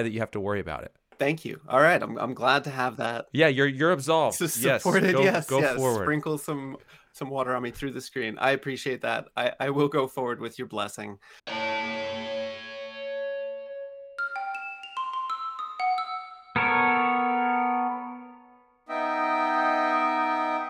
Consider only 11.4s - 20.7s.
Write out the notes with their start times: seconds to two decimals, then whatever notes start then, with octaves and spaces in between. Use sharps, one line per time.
11.48 C#5 A5
14.18 F6
14.36 G5
14.55 E7
14.83 F7
14.97 C6
15.13 C6
15.30 E6
15.59 D#6
15.80 F#5
15.98 E6
16.56 B3 A4 A#4 C#5
18.89 B3 D#4 D#5 E5 G5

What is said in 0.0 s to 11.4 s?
that you have to worry about it. Thank you. All right, I'm, I'm glad to have that. Yeah, you're you're absolved. Supported, yes, go, yes, go yes. forward. Sprinkle some some water on me through the screen. I appreciate that. I, I will go forward with your blessing.